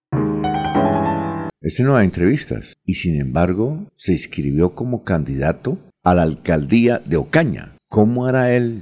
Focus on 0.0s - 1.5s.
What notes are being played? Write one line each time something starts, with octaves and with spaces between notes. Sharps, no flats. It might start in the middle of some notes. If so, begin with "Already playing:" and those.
D#2 D#3 G#3
F#5
G5
G5
G2 E3 G#3 C#4 E4 G5
G#5
G#5
A5